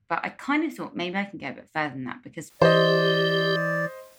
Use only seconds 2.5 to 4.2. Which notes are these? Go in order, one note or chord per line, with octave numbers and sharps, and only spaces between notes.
E3 G4 C5 D5 D#5